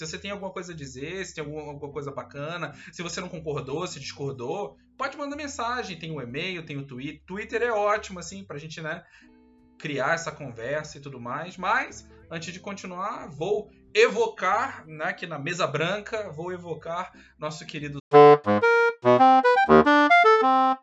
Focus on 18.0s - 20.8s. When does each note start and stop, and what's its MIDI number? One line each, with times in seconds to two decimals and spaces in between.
18.13 18.33 50
18.46 18.58 44
18.62 18.89 70
19.04 19.17 47
19.19 19.39 60
19.44 19.55 71
19.56 19.64 79
19.68 19.80 39
19.86 20.07 62
20.10 20.23 77
20.25 20.41 69
20.42 20.72 60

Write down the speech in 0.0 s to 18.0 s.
Se você tem alguma coisa a dizer, se tem alguma, alguma coisa bacana, se você não concordou, se discordou, pode mandar mensagem. Tem o e-mail, tem o Twitter. Twitter é ótimo, assim, pra gente, né, criar essa conversa e tudo mais. Mas, antes de continuar, vou evocar, né, aqui na mesa branca, vou evocar nosso querido